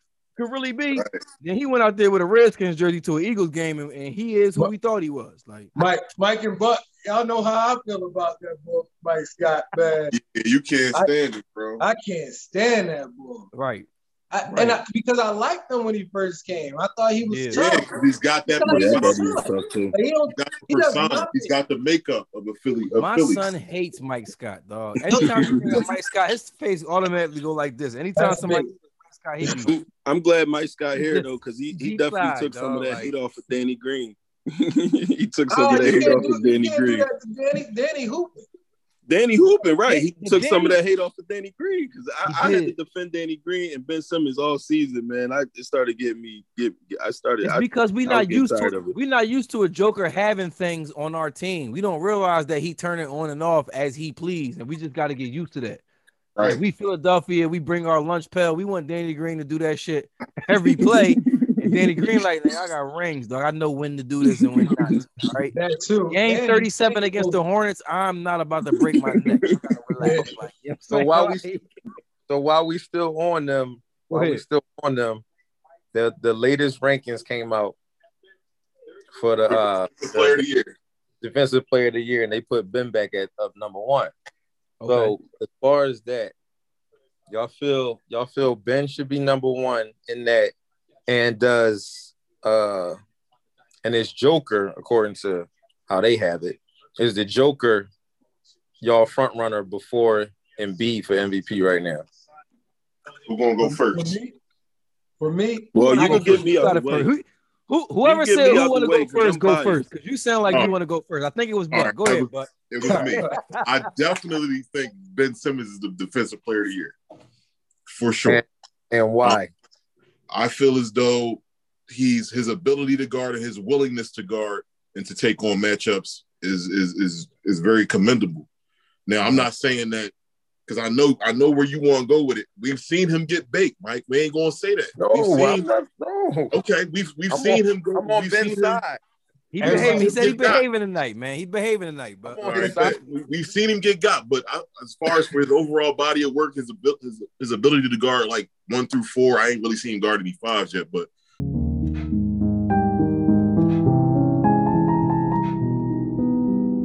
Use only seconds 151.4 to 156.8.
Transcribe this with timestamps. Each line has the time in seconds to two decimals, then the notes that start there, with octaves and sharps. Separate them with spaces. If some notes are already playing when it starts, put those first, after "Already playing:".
Already playing: D#2 C#3 F3 G#3
151.54 D#2
151.83 D#3
152.12 G#2
152.41 G#2
152.70 G3 G5
152.99 D#3
153.28 G#2
153.57 E3
153.86 C3
154.15 C#4
154.44 G#3 G#5
154.66 A5
154.74 E3
154.88 A#5
155.03 C3
155.10 A5
155.31 G3 A#5
155.61 B2
155.90 D#4
156.18 B3
156.47 G3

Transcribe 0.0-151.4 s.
could really be. Right. Then he went out there with a Redskins jersey to an Eagles game, and, and he is who But- we thought he was. Like Mike, Mike and Buck. Y'all know how I feel about that boy, Mike Scott. Man, Yeah, you can't I- stand it, bro. I can't stand that boy. right. I, Right. And I, because I liked him when he first came, I thought he was Yeah. tough. Yeah, 'cause he's got that Yeah, Yeah, persona. thought he was tough too. He don't, He's got the does persona. He's got the makeup of a Philly. Of My Philly. son hates Mike Scott, dog. Anytime you bring Mike Scott, his face automatically go like this. Anytime That's somebody. Mike Scott, he be I'm glad Mike Scott He here though, because he, he he definitely fly, took some of that like- heat off of Danny Green. he took oh, some Oh, of that heat off of Danny Green. Danny, Danny Hooper. Danny Hoopin, right? He took some of that hate off of Danny Green because I, I had to defend Danny Green and Ben Simmons all season, man. I it started getting me get. I started. It's because we I was not used to of it. we not used to a Joker having things on our team. We don't realize that he turn it on and off as he please, and we just got to get used to that. Right. Like, we Philadelphia, we bring our lunch pail. We want Danny Green to do that shit every play. and Danny Green, like, "Man, I got rings, dog. I know when to do this and when not. to," Right? That too. Game And- 37 against the Hornets. I'm not about to break my neck. Relax. Like, you know what I'm So while we so while we still on them, Go while we ahead. still on them, the the latest rankings came out for the uh The player of the year. defensive player of the year, and they put Ben back at up number one. Okay. So as far as that, y'all feel y'all feel Ben should be number one in that, and does uh and his Joker, according to how they have it, is the Joker y'all front runner before Embiid for MVP right now. Who's gonna go first? for me, Well, you can give get me You out gotta the way. first. Who, who, whoever said who want to go first, go first. Because you sound like All you want to go first. I think it was All Buck. right. Go ahead, Buck. It was me. I definitely think Ben Simmons is the defensive player of the year. For sure. And why? I feel as though he's his ability to guard and his willingness to guard and to take on matchups is is is is very commendable. Now I'm not saying that because I know I know where you want to go with it. We've seen him get baked, Mike. We ain't gonna say that. No, we've seen, not, no. okay, we've we've I'm seen on- him go. I'm on Ben's him- He behaving. He said he's get got. behaving tonight, man. He's behaving tonight, but I'm All on right, his side. but we- we've seen him get got, but I, as far as for his overall body of work, his, his his ability to guard like one through four, I ain't really seen him guard any fives yet, but